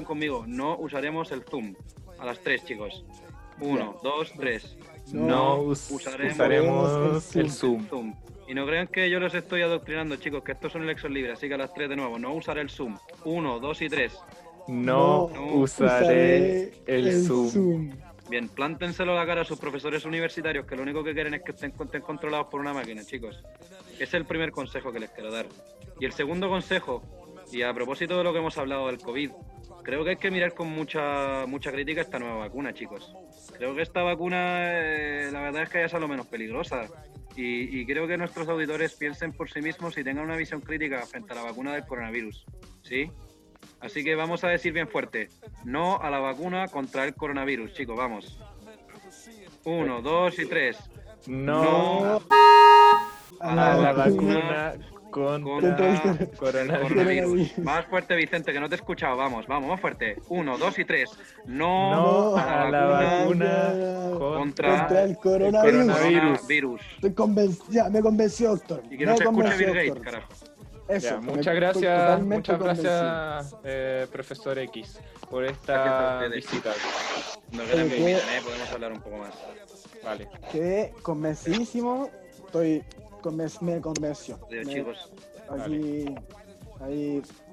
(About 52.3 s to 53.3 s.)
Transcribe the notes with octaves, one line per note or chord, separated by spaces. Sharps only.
G#4 G#5 A#5